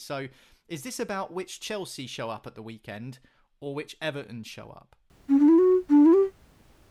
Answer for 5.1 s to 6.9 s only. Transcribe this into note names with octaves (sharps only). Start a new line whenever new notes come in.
C#4
D4
E4
F#4
D4
E4
G4